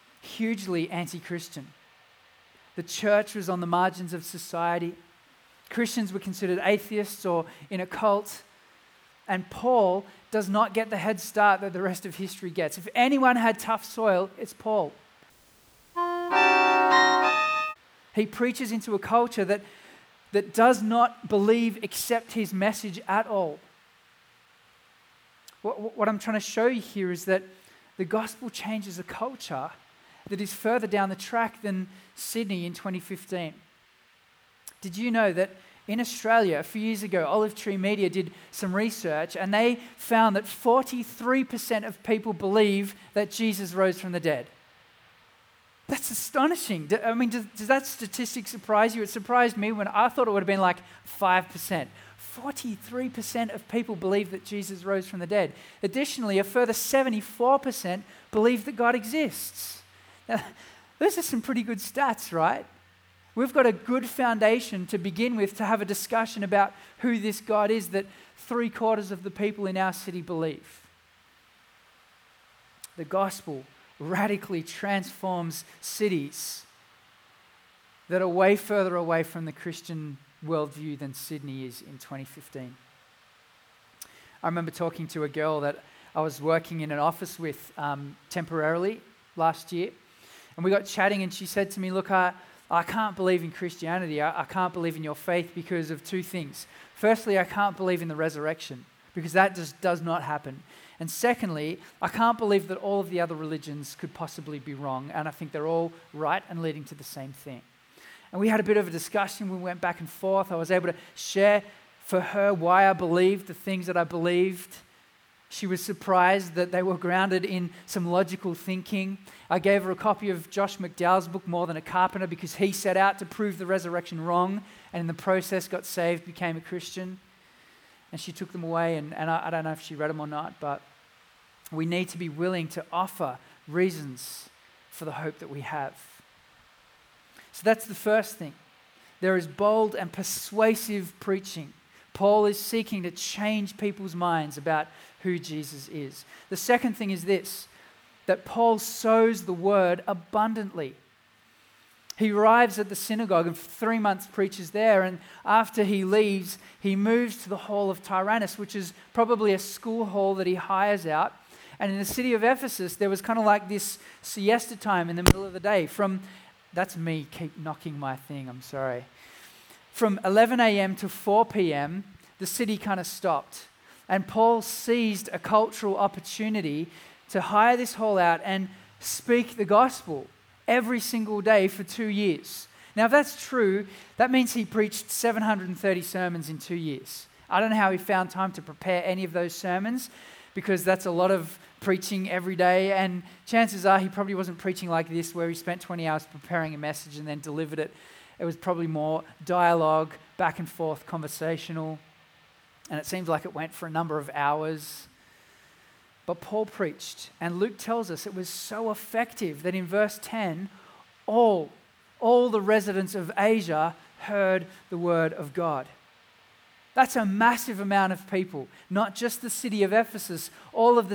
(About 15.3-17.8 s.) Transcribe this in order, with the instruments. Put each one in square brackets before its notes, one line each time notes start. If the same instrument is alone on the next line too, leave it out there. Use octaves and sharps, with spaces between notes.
[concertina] F4
[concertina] C#4 D#4 F#4 [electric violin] G4 A5
[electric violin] C6 A#6
D#5 A5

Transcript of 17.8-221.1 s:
He preaches into a culture that, that does not believe, accept his message at all. What, what I'm trying to show you here is that the gospel changes a culture that is further down the track than Sydney in 2015. Did you know that in Australia, a few years ago, Olive Tree Media did some research and they found that 43% of people believe that Jesus rose from the dead? That's astonishing. I mean, does, does, that statistic surprise you? It surprised me when I thought it would have been like 5%. 43% of people believe that Jesus rose from the dead. Additionally, a further 74% believe that God exists. Now, those are some pretty good stats, right? We've got a good foundation to begin with to have a discussion about who this God is that three quarters of the people in our city believe. The gospel radically transforms cities that are way further away from the Christian worldview than Sydney is in 2015. I remember talking to a girl that I was working in an office with um, temporarily last year. And we got chatting, and she said to me, Look, I, I can't believe in Christianity. I, I can't believe in your faith because of two things. Firstly, I can't believe in the resurrection because that just does not happen. And secondly, I can't believe that all of the other religions could possibly be wrong, and I think they're all right and leading to the same thing. And we had a bit of a discussion. We went back and forth. I was able to share for her why I believed the things that I believed. She was surprised that they were grounded in some logical thinking. I gave her a copy of Josh McDowell's book, More Than a Carpenter, because he set out to prove the resurrection wrong and in the process got saved, became a Christian. And she took them away, and, and I, I don't know if she read them or not, but we need to be willing to offer reasons for the hope that we have. So that's the first thing. There is bold and persuasive preaching. Paul is seeking to change people's minds about who Jesus is. The second thing is this that Paul sows the word abundantly. He arrives at the synagogue and for three months preaches there. And after he leaves, he moves to the hall of Tyrannus, which is probably a school hall that he hires out. And in the city of Ephesus, there was kind of like this siesta time in the middle of the day. From that's me keep knocking my thing, I'm sorry. From 11 a.m. to 4 p.m., the city kind of stopped. And Paul seized a cultural opportunity to hire this hall out and speak the gospel every single day for two years. Now, if that's true, that means he preached 730 sermons in two years. I don't know how he found time to prepare any of those sermons because that's a lot of preaching every day. And chances are he probably wasn't preaching like this, where he spent 20 hours preparing a message and then delivered it. It was probably more dialogue, back and forth, conversational and it seems like it went for a number of hours. But Paul preached, and Luke tells us it was so effective that in verse 10, all, all the residents of Asia heard the word of God. That's a massive amount of people, not just the city of Ephesus, all of the